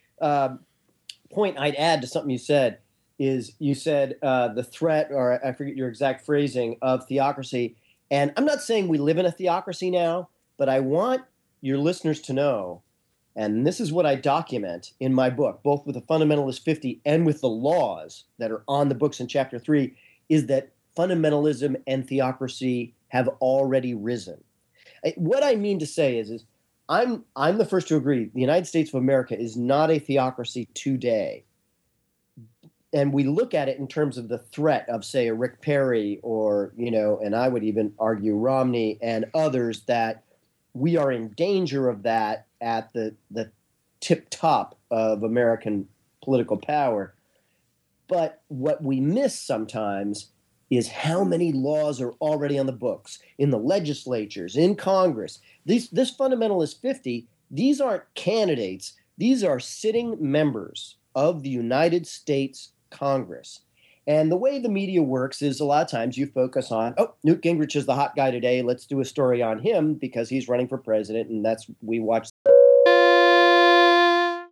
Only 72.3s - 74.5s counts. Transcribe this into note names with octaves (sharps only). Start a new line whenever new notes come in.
B4 C#5
F4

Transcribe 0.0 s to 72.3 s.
uh, point I'd add to something you said is you said uh, the threat, or I forget your exact phrasing, of theocracy. And I'm not saying we live in a theocracy now, but I want your listeners to know, and this is what I document in my book, both with the Fundamentalist 50 and with the laws that are on the books in Chapter 3, is that fundamentalism and theocracy have already risen. What I mean to say is, is I'm I'm the first to agree. The United States of America is not a theocracy today, and we look at it in terms of the threat of, say, a Rick Perry or you know, and I would even argue Romney and others that we are in danger of that at the the tip top of American political power. But what we miss sometimes is how many laws are already on the books in the legislatures, in Congress. These, this fundamentalist 50, these aren't candidates, these are sitting members of the United States Congress. And the way the media works is a lot of times you focus on, oh, Newt Gingrich is the hot guy today. Let's do a story on him because he's running for president, and that's we watch